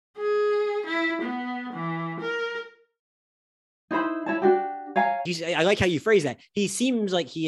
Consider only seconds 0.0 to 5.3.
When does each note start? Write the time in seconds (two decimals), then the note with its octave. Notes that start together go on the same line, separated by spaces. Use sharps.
0.17 G#4
0.86 E4
1.22 B3
1.73 E3
2.20 A#4
3.91 D#4 E4 C5 B5
4.26 E4 C#5 A5
4.42 D4 F#4 G4
4.96 C#5 F5 G#5 A#5